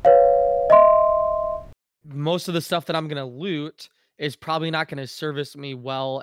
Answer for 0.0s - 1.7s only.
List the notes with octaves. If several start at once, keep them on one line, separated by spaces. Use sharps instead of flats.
B4 C#5 F5
D#5 E5 C6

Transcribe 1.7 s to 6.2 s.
most of the stuff that I'm gonna loot is probably not gonna service me well